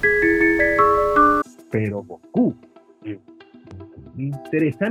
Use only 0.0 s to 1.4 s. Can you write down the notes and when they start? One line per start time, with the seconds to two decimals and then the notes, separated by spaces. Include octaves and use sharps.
0.03 G#4 G#6 B6
0.22 E4 A6 C#7
0.40 E4 A6 C#7
0.59 D5 G#6 B6
0.78 G#4 C#6 E6
0.97 D5
1.16 D4 D6 F#6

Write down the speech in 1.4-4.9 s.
Pero Goku no le interesa